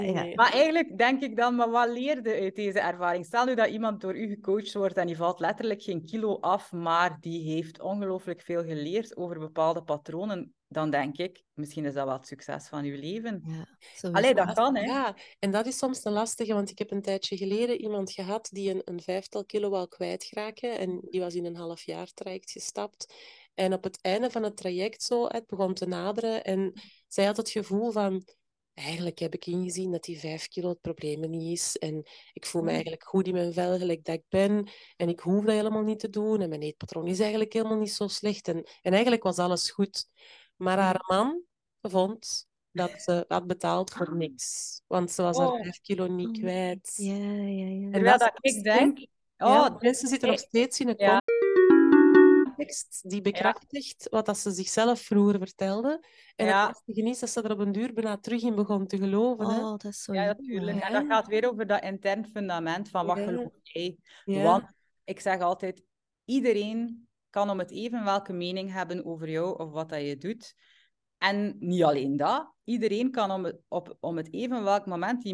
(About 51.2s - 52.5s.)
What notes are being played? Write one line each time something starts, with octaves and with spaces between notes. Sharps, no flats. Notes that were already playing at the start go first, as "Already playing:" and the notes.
A#4
G4
F#4
C#4 E4
D4 F#4
D4 F#4